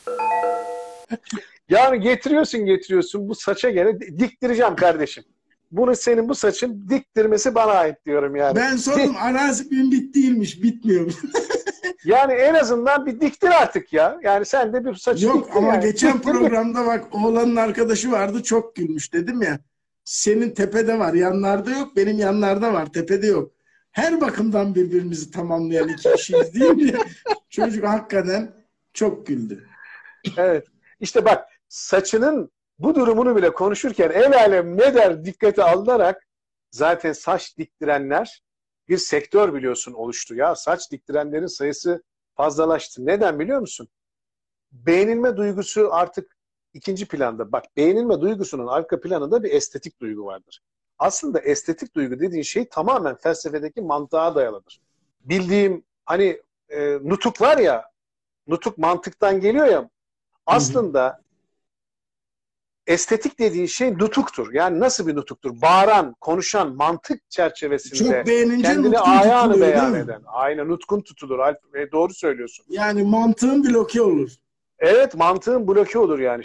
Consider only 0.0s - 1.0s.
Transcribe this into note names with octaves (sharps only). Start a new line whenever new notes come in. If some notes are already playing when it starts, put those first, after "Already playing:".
B4
A5
F5
B4